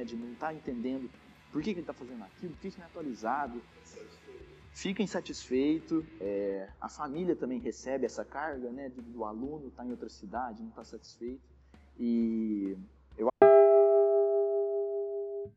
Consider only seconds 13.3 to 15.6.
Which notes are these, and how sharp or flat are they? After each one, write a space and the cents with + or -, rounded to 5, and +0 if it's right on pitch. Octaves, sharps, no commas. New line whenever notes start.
G4 +45 E5 +0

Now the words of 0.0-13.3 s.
De não estar tá entendendo por que, que ele está fazendo aquilo, por que, que não é atualizado. Fica insatisfeito. É, a família também recebe essa carga, né? Do, do aluno estar tá em outra cidade, não está satisfeito. E eu